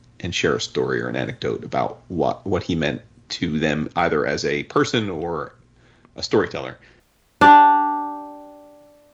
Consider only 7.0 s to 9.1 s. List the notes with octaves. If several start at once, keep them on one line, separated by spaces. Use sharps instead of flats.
D4 G4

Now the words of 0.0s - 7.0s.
and share a story or an anecdote about what what he meant to them, either as a person or a storyteller,